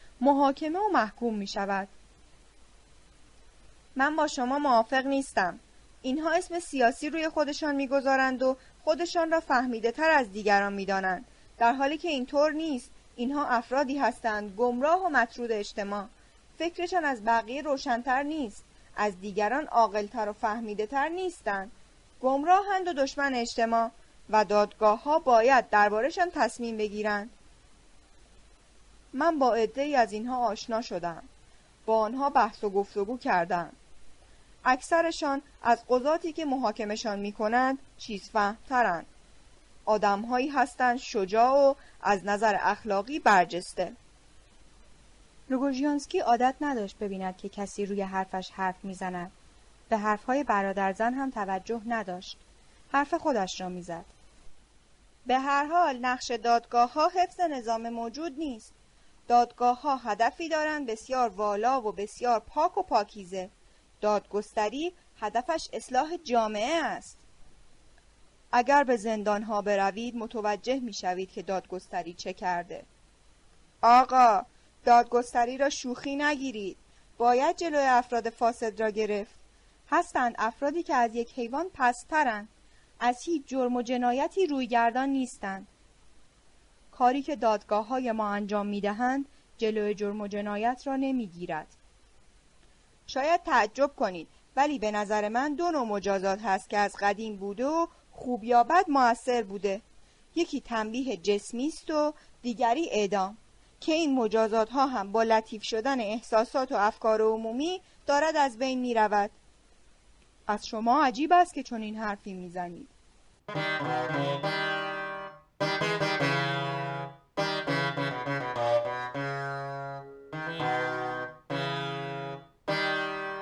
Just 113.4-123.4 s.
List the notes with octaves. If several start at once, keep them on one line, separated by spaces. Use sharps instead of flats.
G#3
D#3 G3
C#3
B2 D#3
D#3
C#3 E3
D#3 G3
D#3 G3
E3 G#3
D#3 G3
C#3 E3
D#3 G3
C#3 E3
C#3 E3
B2
C#3
B2
A#2
B2
C#3
D#3
E3
B2 D#3
C#3 E3
D#3 G3